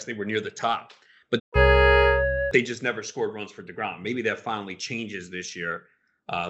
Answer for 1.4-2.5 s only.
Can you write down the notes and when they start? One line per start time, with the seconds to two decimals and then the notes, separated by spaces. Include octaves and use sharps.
1.55 C2 G#4 A#4 C#5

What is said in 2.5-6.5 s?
they just never scored runs for DeGrom. Maybe that finally changes this year. Uh,